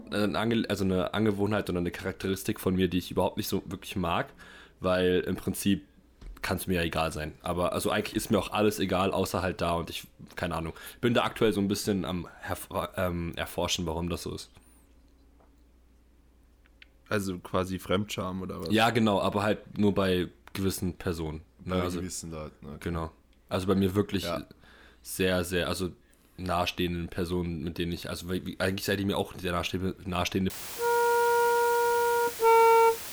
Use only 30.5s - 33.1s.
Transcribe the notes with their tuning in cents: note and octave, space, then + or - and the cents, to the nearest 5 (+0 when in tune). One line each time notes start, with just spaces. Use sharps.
A#4 +25
A#4 -35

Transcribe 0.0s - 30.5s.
eine Ange also eine Angewohnheit oder eine Charakteristik von mir, die ich überhaupt nicht so wirklich mag, weil im Prinzip kann es mir ja egal sein. Aber also eigentlich ist mir auch alles egal, außer halt da und ich, keine Ahnung, bin da aktuell so ein bisschen am ähm, erforschen, warum das so ist. Also quasi Fremdscham oder was? Ja, genau, aber halt nur bei gewissen Personen. Ne? Bei also, gewissen Leuten, okay. Genau. Also bei mir wirklich ja. sehr, sehr, also nahestehenden Personen, mit denen ich, also eigentlich seid ihr mir auch eine sehr nahestehende, nahestehende